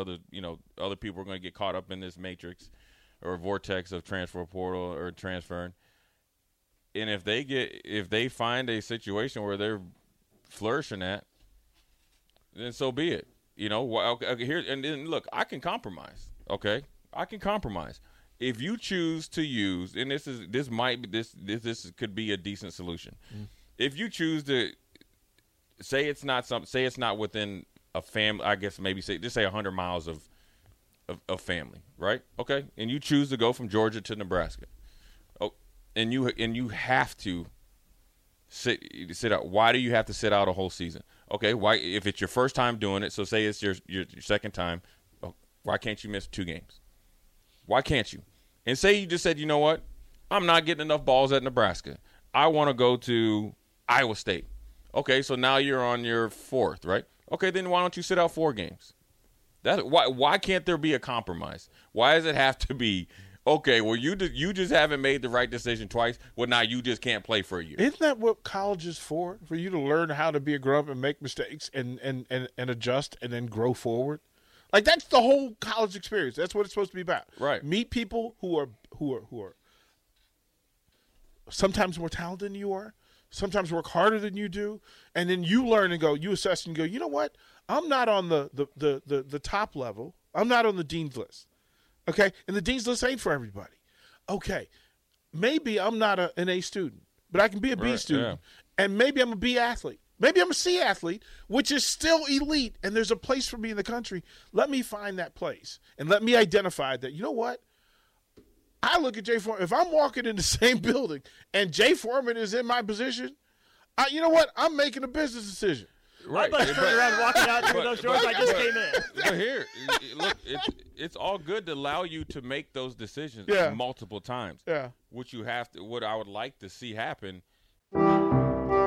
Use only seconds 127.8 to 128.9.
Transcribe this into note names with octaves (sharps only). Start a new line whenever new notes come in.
E3 G3 G4
C2
G3 G4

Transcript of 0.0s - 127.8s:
other you know other people are going to get caught up in this matrix or vortex of transfer portal or transferring. And if they get if they find a situation where they're flourishing at, then so be it. You know, okay, okay, here and then look, I can compromise. Okay, I can compromise. If you choose to use, and this is this might be this this this could be a decent solution. Mm. If you choose to say it's not some say it's not within a family, I guess maybe say just say hundred miles of, of of family, right? Okay, and you choose to go from Georgia to Nebraska. Oh, and you and you have to sit sit out. Why do you have to sit out a whole season? Okay, why if it's your first time doing it? So say it's your your, your second time. oh, Why can't you miss two games? Why can't you? And say you just said, you know what? I'm not getting enough balls at Nebraska. I want to go to Iowa State. Okay, so now you're on your fourth, right? Okay, then why don't you sit out four games? That why why can't there be a compromise? Why does it have to be okay? Well, you ju- you just haven't made the right decision twice. Well, now you just can't play for a year. Isn't that what college is for? For you to learn how to be a grown up and make mistakes and, and, and, and adjust and then grow forward. Like that's the whole college experience. That's what it's supposed to be about. Right. Meet people who are who are who are sometimes more talented than you are, sometimes work harder than you do, and then you learn and go, you assess and go, you know what? I'm not on the the the the, the top level. I'm not on the dean's list. Okay, and the dean's list ain't for everybody. Okay, maybe I'm not a, an A student, but I can be a B Right, student, and maybe I'm a B athlete. Maybe I'm a C athlete, which is still elite, and there's a place for me in the country. Let me find that place and let me identify that. You know what? I look at Jay Foreman. If I'm walking in the same building and Jay Foreman is in my position, I, you know what? I'm making a business decision. Right. I'm about to turn around walking out through those doors I just came in. But here, look, it's it's all good to allow you to make those decisions Yeah. multiple times. Yeah. What you have to, what I would like to see happen.